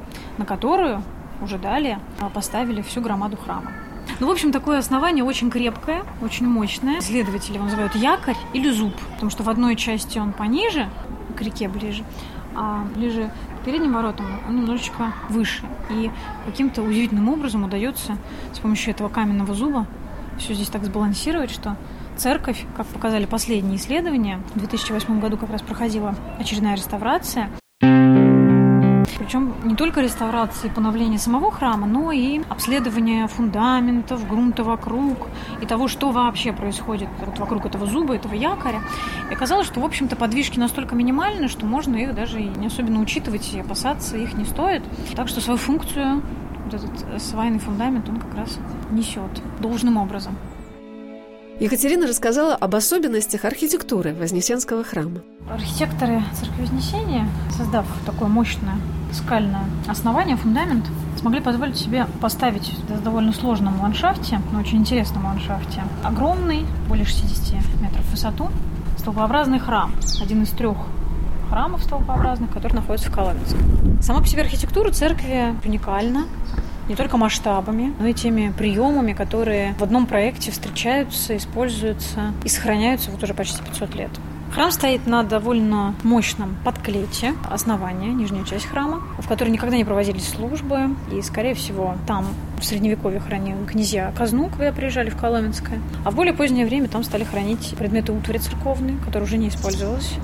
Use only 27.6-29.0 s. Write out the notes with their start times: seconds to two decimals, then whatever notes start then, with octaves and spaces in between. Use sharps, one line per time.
27.83 C3 C4
28.15 G3
28.50 C3
28.83 G3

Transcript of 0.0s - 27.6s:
на которую уже далее поставили всю громаду храма. Ну, в общем, такое основание очень крепкое, очень мощное. Исследователи его называют якорь или зуб, потому что в одной части он пониже, к реке ближе, а ближе передним воротам он немножечко выше. И каким-то удивительным образом удается с помощью этого каменного зуба все здесь так сбалансировать, что церковь, как показали последние исследования, в 2008 году как раз проходила очередная реставрация.